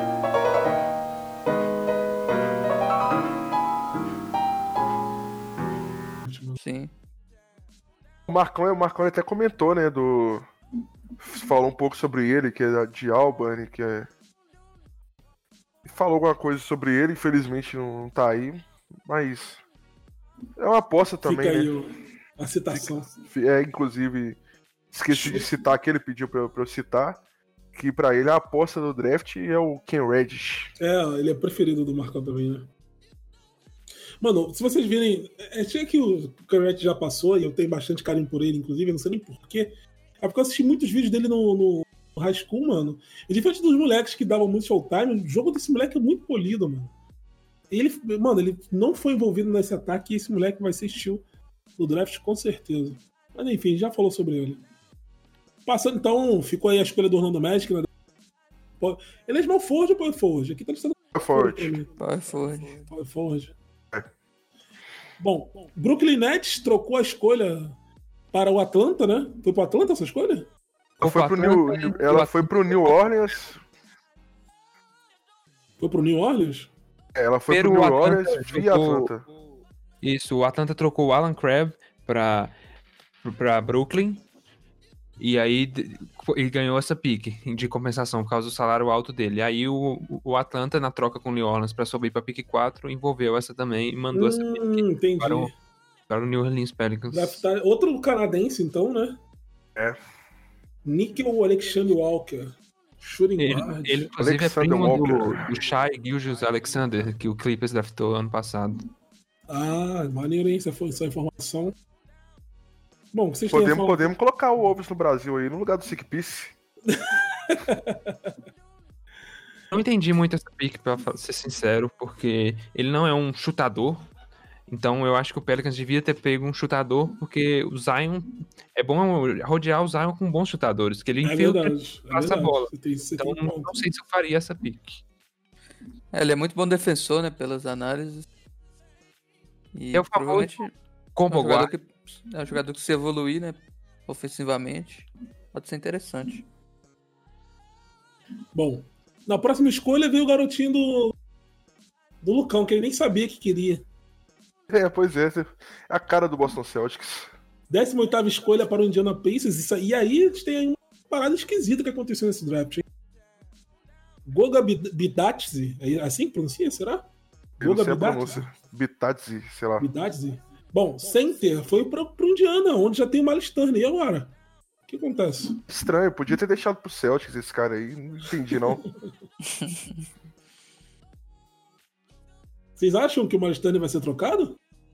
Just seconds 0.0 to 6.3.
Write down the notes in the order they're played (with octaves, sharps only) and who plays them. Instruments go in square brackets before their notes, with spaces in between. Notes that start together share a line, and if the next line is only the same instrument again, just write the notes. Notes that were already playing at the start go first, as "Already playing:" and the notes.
Already playing: [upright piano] A#2 A#3 C#4 E4 [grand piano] D#5 G5
[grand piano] C#5 E5
A#4 C#5
B4 D#5
C#5 E5
[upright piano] D#3 A#3 D#4 [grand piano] D#5 G5
[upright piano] D#3 G#3 B3 [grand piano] B4 D#5
[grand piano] B4 D#5
[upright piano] B2 G3 A#3 [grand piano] B4 D#5
[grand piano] D#5
C#5 E5
D#5 G5
C#6 E6
B5 D#6
[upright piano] D#3 A#3 C#4 E4 [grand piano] B5 D#6
[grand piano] G#5 B5
[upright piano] G2 D#3 A#3 E4
[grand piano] G5 A#5
[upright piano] A#2 G#3 C#4 [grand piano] G#5 B5
[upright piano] E2 B2 G3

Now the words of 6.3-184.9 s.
Sim. O Marcão, o Marcão até comentou, né, do... Falou um pouco sobre ele, que é de Albany, que é... Falou alguma coisa sobre ele, infelizmente não, não tá aí, mas... É uma aposta também, Fica né? aí a citação. É, inclusive, esqueci de citar que ele pediu pra, pra eu citar, que para ele a aposta do draft é o Ken Reddish. É, ele é preferido do Marcão também, né? Mano, se vocês virem. É, tinha que o Correct já passou, e eu tenho bastante carinho por ele, inclusive, não sei nem porquê. É porque eu assisti muitos vídeos dele no, no High School, mano. E diferente dos moleques que davam muito showtime, o jogo desse moleque é muito polido, mano. Ele, mano, ele não foi envolvido nesse ataque e esse moleque vai ser estilo do draft com certeza. Mas enfim, já falou sobre ele. Passando então, ficou aí a escolha do Orlando Magic. Né? Ele é Small Forge ou Power Forge? Aqui tá sendo Power Forge. Power Forge. Power Forge. Bom, Brooklyn Nets trocou a escolha para o Atlanta, né? Foi para o Atlanta essa escolha? Ela foi, pro New, ela foi pro New Orleans. Foi pro New Orleans? É, ela foi Pero pro New Orleans via Atlanta. Isso, o Atlanta trocou o Alan Crabb para para Brooklyn e aí ele ganhou essa pique de compensação por causa do salário alto dele. Aí o, o Atlanta, na troca com o New Orleans para subir para pique 4, envolveu essa também e mandou hum, essa pique para o, para o New Orleans Pelicans. Outro canadense, então, né? É. Nickel Alexander Walker. Shooting ele, guard. ele inclusive, Alexander é primo do, do Shai Gilgeous Alexander, que o Clippers draftou ano passado. Ah, maneiro, hein? Essa, essa informação. Bom, vocês podemos, têm podemos colocar o Wolves no Brasil aí, no lugar do Sick Piece. não entendi muito essa pick, pra ser sincero, porque ele não é um chutador. Então eu acho que o Pelicans devia ter pego um chutador, porque o Zion é bom rodear o Zion com bons chutadores, que ele é infiltra e é passa a bola. Você tem, você então não, não sei se eu faria essa pick. É, ele é muito bom defensor, né, pelas análises. E é o famoso combo é um jogador que é um jogador que se evoluir, né? Ofensivamente, pode ser interessante. Bom, na próxima escolha veio o garotinho do, do Lucão, que ele nem sabia que queria. É, pois é, é a cara do Boston Celtics. 18 escolha para o Indiana Pacers. Isso, e aí a gente tem uma parada esquisita que aconteceu nesse draft. Hein? Goga Bidatzi, é assim que pronuncia, será? Goga Bidatzi? Bidatzi, sei lá. Bidatzi. Bom, center foi pro, pro Indiana, onde já tem o Miles Turner. E agora? O que acontece? Estranho, podia ter deixado pro Celtics esse cara aí. Não entendi, não. Vocês acham que o Turner vai ser trocado?